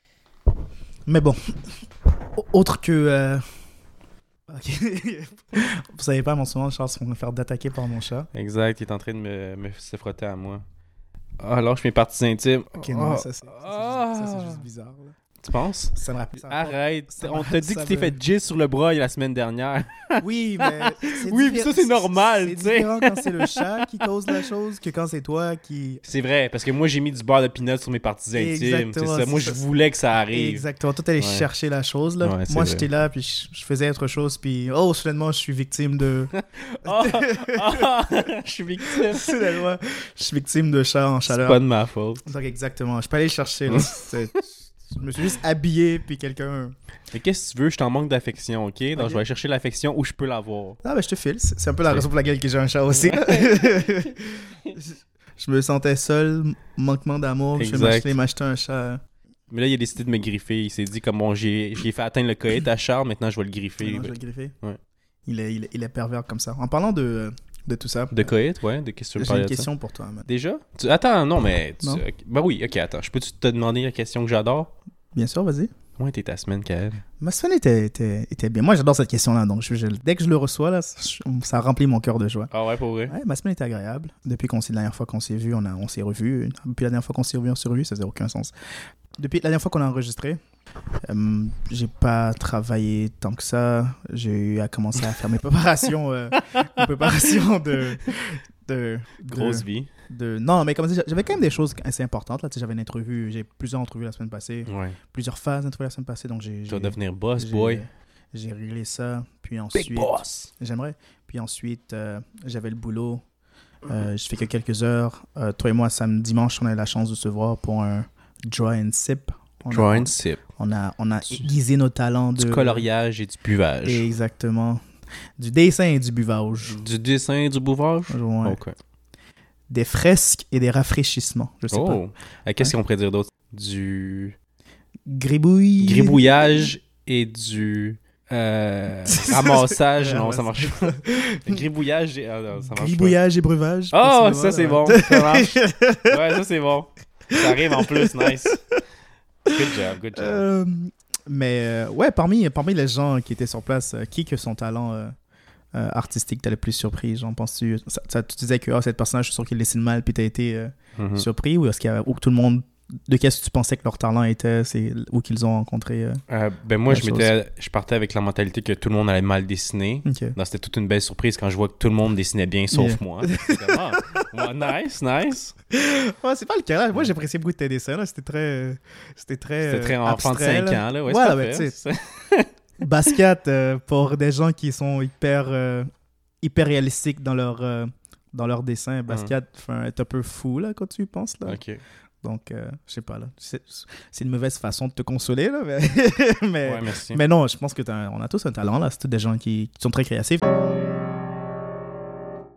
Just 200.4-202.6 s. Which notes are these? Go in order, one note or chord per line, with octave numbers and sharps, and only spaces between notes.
A#1 C3 G3 C#5 D#5